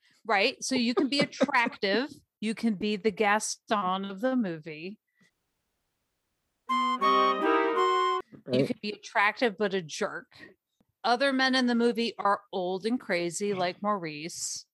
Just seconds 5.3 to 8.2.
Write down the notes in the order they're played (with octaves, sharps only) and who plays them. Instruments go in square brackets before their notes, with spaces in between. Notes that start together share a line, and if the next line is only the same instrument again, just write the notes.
[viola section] B3 [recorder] C6
[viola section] G3 C4 D#5 [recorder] C#6
[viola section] D#4 E4 A#4 [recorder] G4
[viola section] F#4 [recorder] C6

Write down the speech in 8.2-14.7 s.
you can be attractive but a jerk. Other men in the movie are old and crazy, like Maurice.